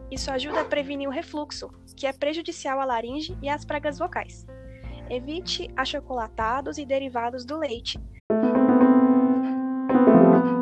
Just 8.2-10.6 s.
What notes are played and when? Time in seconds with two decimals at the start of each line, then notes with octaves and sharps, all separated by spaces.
8.30 A3
8.43 B3
8.55 C4
8.68 B3
8.81 C4
9.89 C4
9.94 B3
10.07 A3
10.14 F3
10.20 G3
10.33 B3